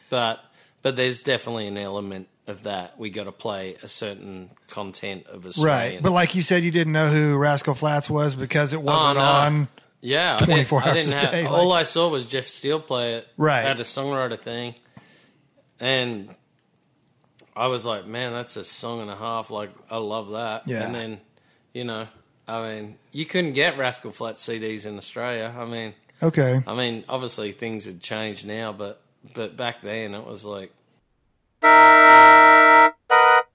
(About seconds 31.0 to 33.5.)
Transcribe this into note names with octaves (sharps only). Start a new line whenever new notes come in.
D#4 A#4 E5
A#4 B4 D#5 F#5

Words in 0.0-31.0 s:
but but there's definitely an element of that. We got to play a certain content of Australian. Right. But like you said, you didn't know who Rascal Flatts was because it oh, wasn't Oh, no. on. yeah, 24 didn't, I hours didn't a have, day, All like- I saw was Jeff Steele play it. Right. At a songwriter thing, and I was like, man, that's a song and a half. Like, I love that. Yeah. And then, you know, I mean, you couldn't get Rascal Flatts CDs in Australia. I mean. Okay. I mean, obviously things had changed now, but but back then it was like